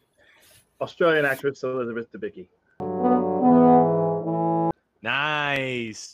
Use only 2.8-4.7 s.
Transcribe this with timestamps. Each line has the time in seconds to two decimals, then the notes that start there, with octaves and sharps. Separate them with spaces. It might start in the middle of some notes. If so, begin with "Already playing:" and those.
Already playing: G2 D3 F#3
3.01 B3
3.41 G#2 E3 B3
4.23 A2 E3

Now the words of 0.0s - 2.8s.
Australian actress Elizabeth Debicki.